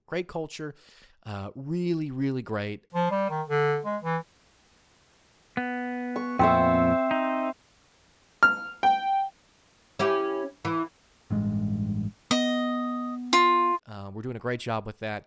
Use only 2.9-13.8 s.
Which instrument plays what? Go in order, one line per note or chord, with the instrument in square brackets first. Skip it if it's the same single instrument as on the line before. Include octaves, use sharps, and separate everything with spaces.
[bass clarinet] F3
G3
D#3
D3
G#3
E3
[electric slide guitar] B3
[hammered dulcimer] C#6
[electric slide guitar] F2 A#2 B3 [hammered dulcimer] C4 C5 E5
[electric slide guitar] D#4
[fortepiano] F6
G5
[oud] C#4 E4 G4
E3
[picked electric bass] A1 G2 G#3
[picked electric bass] B3 [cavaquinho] D#5
[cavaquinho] F4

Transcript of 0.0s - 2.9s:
Great culture. Uh, really, really great.